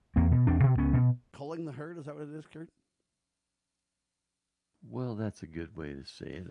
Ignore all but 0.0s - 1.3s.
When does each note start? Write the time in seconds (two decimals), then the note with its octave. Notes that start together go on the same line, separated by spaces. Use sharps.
0.16 E2 A#3 C4
0.31 B2
0.47 E2 C4 D4
0.63 B2
0.78 C#2 B3 C#4
0.93 B2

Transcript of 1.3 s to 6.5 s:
Culling the herd? Is that what it is, Kurt? Well, that's a good way to say it.